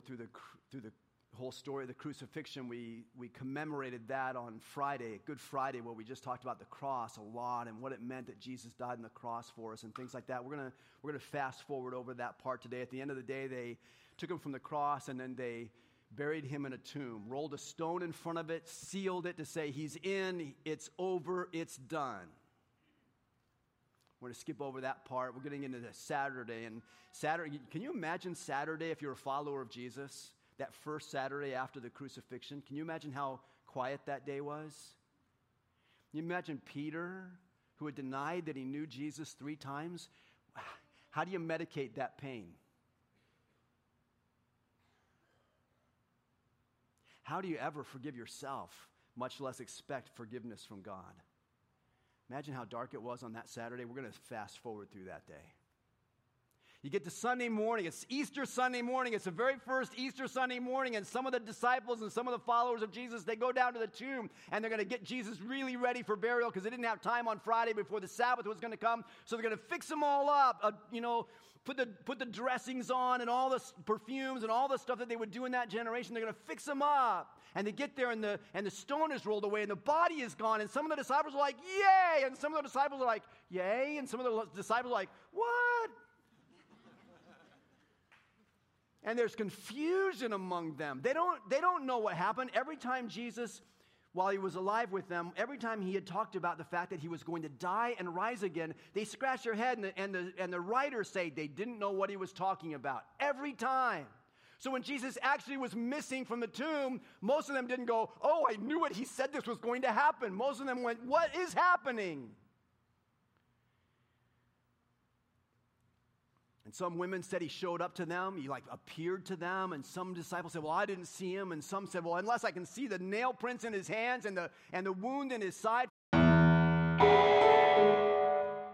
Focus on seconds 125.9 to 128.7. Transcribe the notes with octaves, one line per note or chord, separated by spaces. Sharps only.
E2
G#4 D5 E5 F#5 B5
A4
G#3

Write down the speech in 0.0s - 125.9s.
through the, through the whole story of the crucifixion. We, we commemorated that on Friday, Good Friday, where we just talked about the cross a lot and what it meant that Jesus died on the cross for us and things like that. We're going to we're going to fast forward over that part today. At the end of the day, they took him from the cross and then they buried him in a tomb, rolled a stone in front of it, sealed it to say, He's in, it's over, it's done. We're going to skip over that part. We're getting into the Saturday. And Saturday, can you imagine Saturday if you're a follower of Jesus? That first Saturday after the crucifixion? Can you imagine how quiet that day was? Can you imagine Peter, who had denied that he knew Jesus three times? How do you medicate that pain? How do you ever forgive yourself, much less expect forgiveness from God? Imagine how dark it was on that Saturday. We're going to fast forward through that day. You get to Sunday morning. It's Easter Sunday morning. It's the very first Easter Sunday morning. And some of the disciples and some of the followers of Jesus, they go down to the tomb and they're going to get Jesus really ready for burial because they didn't have time on Friday before the Sabbath was going to come. So they're going to fix them all up, uh, you know, put the, put the dressings on and all the perfumes and all the stuff that they would do in that generation. They're going to fix them up. And they get there and the, and the stone is rolled away and the body is gone. And some of the disciples are like, yay. And some of the disciples are like, yay. And some of the disciples are like, what? And there's confusion among them. They don't, they don't know what happened. Every time Jesus, while he was alive with them, every time he had talked about the fact that he was going to die and rise again, they scratch their head and the, and the, and the writers say they didn't know what he was talking about. Every time. So when Jesus actually was missing from the tomb, most of them didn't go, Oh, I knew it. He said this was going to happen. Most of them went, What is happening? And some women said he showed up to them, he like appeared to them, and some disciples said, Well, I didn't see him. And some said, Well, unless I can see the nail prints in his hands and the, and the wound in his side